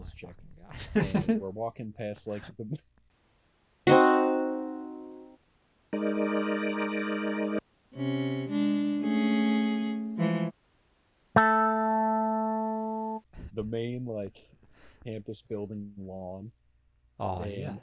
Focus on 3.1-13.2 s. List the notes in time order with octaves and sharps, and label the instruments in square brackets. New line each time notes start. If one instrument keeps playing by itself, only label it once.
[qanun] C4 D#4 F#4
[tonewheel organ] G#3 D#4 A#4 D5
[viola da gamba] C3 C#4
G#3 D4
A3 C#4 G#4
E3 F3 G#3
[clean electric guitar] A3 A4